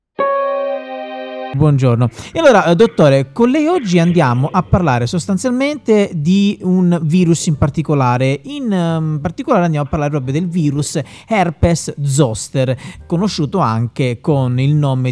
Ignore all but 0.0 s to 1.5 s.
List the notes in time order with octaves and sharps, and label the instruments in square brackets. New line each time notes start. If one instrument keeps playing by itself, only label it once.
[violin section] C4 G4 C5 D#5 G5 [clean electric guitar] C#5